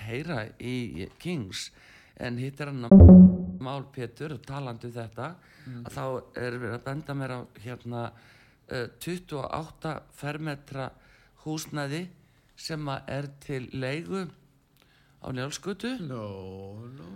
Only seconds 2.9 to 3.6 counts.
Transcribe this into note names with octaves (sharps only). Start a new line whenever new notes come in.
G3
F2
F#3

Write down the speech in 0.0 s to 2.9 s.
heyra í Kings. En hitt er hann